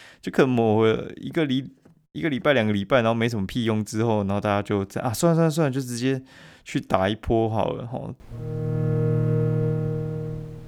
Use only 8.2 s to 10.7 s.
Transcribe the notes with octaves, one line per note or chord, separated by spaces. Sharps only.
A#2 D#3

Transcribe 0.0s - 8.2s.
就可能某一个礼一个礼拜、两个礼拜，然后没什么屁用之后，然后大家就在啊，算了算了算了，就直接去打一波好了哈。